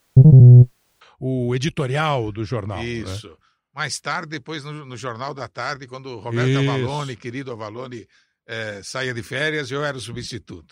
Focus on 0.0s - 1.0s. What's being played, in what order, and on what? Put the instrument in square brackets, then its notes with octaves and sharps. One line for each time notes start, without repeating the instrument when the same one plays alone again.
[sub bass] C3
D#3
C3
B2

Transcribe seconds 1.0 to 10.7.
o editorial do jornal. Né? Isso. Né? Mais tarde, depois no, no, Jornal da Tarde, quando o Roberto Isso. Avalone, querido Avalone, é, saía de férias e eu era o substituto.